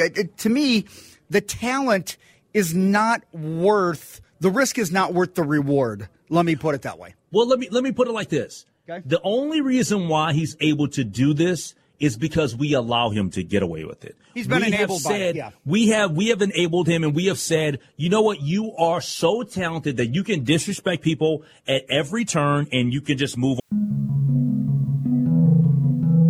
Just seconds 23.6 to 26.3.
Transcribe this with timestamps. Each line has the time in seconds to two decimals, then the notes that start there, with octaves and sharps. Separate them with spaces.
23.71 G#3
23.90 C#3
24.09 C#3
24.29 B3
24.48 G#3
24.68 C#3
24.87 C#3
25.05 B3
25.26 E3
25.45 C#3
25.64 C#3
25.83 B3
26.03 E3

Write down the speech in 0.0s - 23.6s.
It- it- to me, the talent is not worth the risk is not worth the reward. Let me put it that way. Well, let me let me put it like this. Okay. The only reason why he's able to do this is because we allow him to get away with it. He's been we have enabled by it, said, yeah. We have we have enabled him and we have said, you know what, you are so talented that you can disrespect people at every turn and you can just move